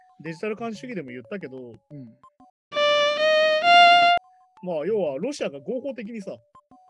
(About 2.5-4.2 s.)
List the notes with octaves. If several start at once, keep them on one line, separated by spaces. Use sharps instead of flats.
D5
D#5
F5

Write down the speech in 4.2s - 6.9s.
まあ、要はロシアが合法的にさ、うん